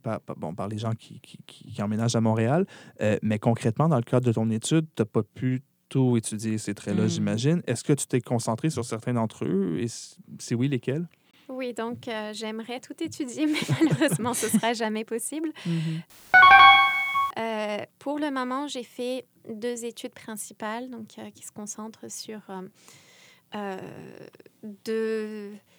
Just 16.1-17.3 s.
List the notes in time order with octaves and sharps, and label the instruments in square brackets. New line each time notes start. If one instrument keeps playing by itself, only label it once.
[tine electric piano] F#5
C#6
G5
C#6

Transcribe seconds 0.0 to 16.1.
par, par- bon, par les gens qui, qui, qui- qui emménagent à Montréal. Euh, mais concrètement, dans le cadre de ton étude, tu n'as pas pu tout étudier ces traits-là, Mm. j'imagine. Est-ce que tu t'es concentré sur certains d'entre eux? Et si oui, lesquels? Oui, donc euh, j'aimerais tout étudier, mais malheureusement, ce sera jamais possible. Mhm.